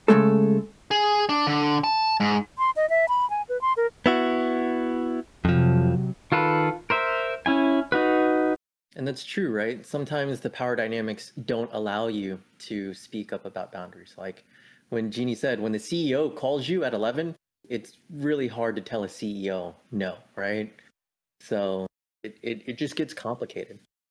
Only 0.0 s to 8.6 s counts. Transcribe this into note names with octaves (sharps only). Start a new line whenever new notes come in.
C#3 E3 G#3 A3 A4
G#4
D4
D3
A5
G#2
C6
D#5
E5
B5
G#5
B4
C6
A#4
B3 E4 F#4
F2 C3 F3 F#3
D#3 F4 A4 B4
A#4 C5 E5
C#4 E4 G#5
D#4 F#4 B4